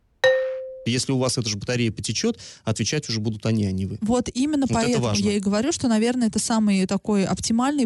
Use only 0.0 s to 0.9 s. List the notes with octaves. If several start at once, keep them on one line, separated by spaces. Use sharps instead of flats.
C5